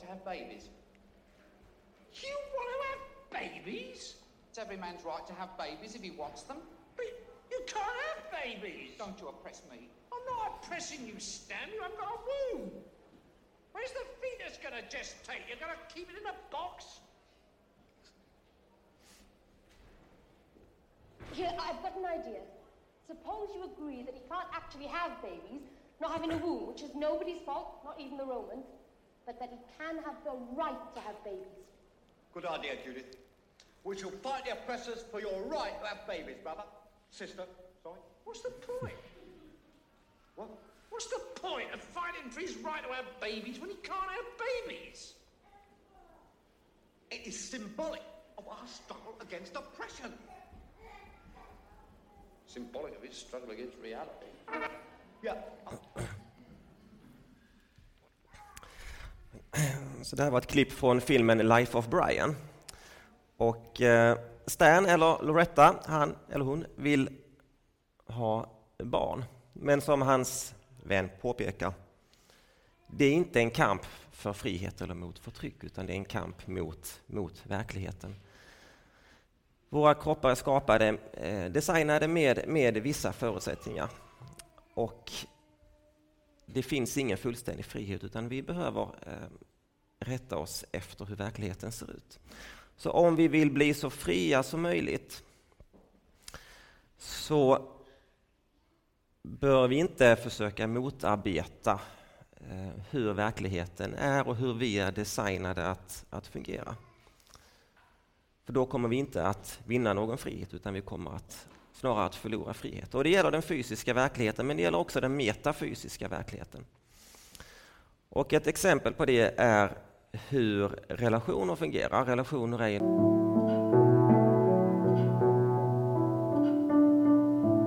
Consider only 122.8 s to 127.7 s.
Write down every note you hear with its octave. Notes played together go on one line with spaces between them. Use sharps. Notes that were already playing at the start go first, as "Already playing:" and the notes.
Already playing: A2 F#3
A2
A3
B2
A3
F#3
B2
B2
B2
E4
D4
D4
D4
A2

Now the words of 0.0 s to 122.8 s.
to have babies. You want to have babies? It's every man's right to have babies if he wants them. But you can't have babies. Don't you oppress me. I'm not oppressing you, Stan. You haven't got a womb. Where's the fetus going to gestate? You're going to keep it in a box? Here, I've got an idea. Suppose you agree that he can't actually have babies, not having a womb, which is nobody's fault, not even the Romans, but that he can have the right to have babies. Good idea, Judith. We shall fight the oppressors for your right to have babies, brother. Sister, sorry. What's the point? what? What's the point of fighting for his right to have babies when he can't have babies? It is symbolic of our struggle against oppression. Symbolic of his struggle against reality. Yeah. Så det här var ett klipp från filmen Life of Brian. Och eh, Stan, eller Loretta, han eller hon vill ha barn. Men som hans vän påpekar, det är inte en kamp för frihet eller mot förtryck, utan det är en kamp mot, mot verkligheten. Våra kroppar är skapade, eh, designade med, med vissa förutsättningar. Och det finns ingen fullständig frihet, utan vi behöver eh, rätta oss efter hur verkligheten ser ut. Så om vi vill bli så fria som möjligt så bör vi inte försöka motarbeta eh, hur verkligheten är och hur vi är designade att, att fungera. För då kommer vi inte att vinna någon frihet utan vi kommer att snarare att förlora frihet. Och det gäller den fysiska verkligheten men det gäller också den metafysiska verkligheten. Och ett exempel på det är hur relationer fungerar. Relationer är ju